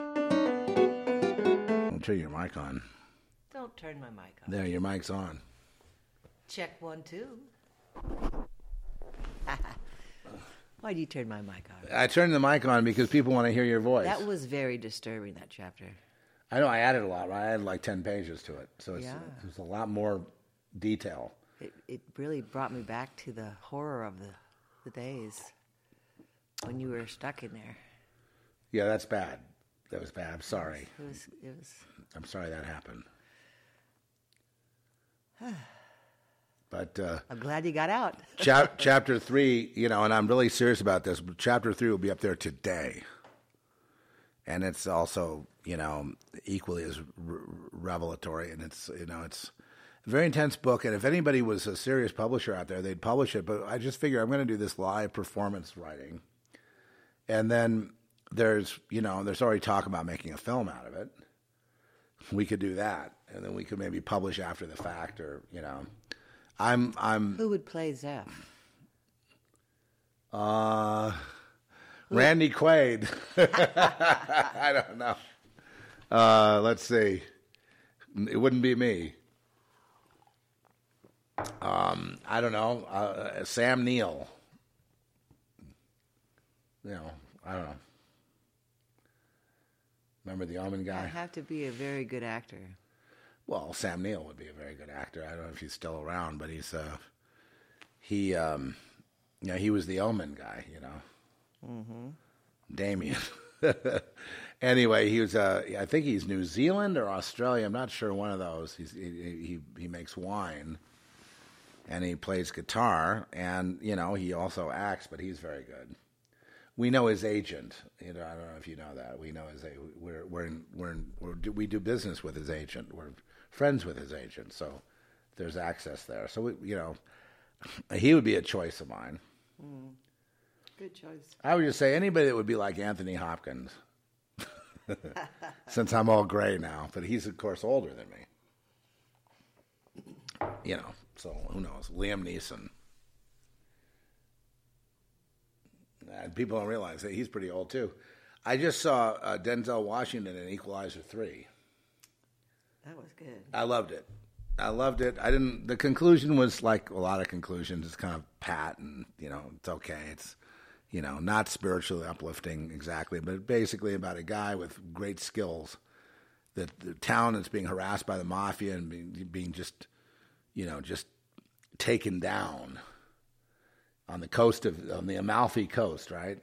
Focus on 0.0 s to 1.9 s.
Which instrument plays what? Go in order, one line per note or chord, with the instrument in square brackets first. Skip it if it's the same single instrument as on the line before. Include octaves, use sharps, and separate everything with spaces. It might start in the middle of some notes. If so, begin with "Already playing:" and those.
Already playing: [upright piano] D4
D4
[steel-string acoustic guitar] C#4 D#4
[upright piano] B3
[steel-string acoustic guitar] G4
[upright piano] B3 [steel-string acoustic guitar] F#4 G#4
[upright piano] B3
[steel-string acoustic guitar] F4 G4
[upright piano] G#3
[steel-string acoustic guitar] E4 F#4
[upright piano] A3